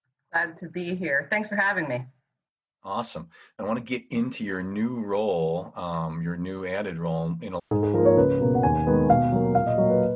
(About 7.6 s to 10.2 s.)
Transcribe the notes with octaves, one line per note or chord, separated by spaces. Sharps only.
G#2 G#4
G#4
F3 A#3 A#4
C#5
C#2 B4
B2 A#3
F#5
D#2 G#5
D#3 G#3 B3
B2 F5
F#3 A#3
A#2 F5
D#5
F#3 A#3 D#5
B4